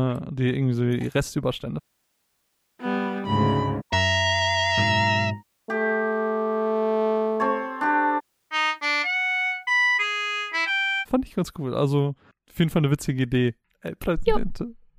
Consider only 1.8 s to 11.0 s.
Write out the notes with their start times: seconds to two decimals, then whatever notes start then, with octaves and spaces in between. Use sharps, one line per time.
2.80 G3 B3
3.26 D2 G#2 C#3 B5
3.93 F#2 E5 A#5
4.77 G#2 B2 F#3
5.70 A3 G4
7.40 C4 A4 C#5
7.81 D4 G4
8.53 D#4
8.82 D4
9.04 F#5
9.67 B5
9.99 G#4
10.53 E4
10.66 G5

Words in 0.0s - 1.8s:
die irgendwie so die Restüberstände.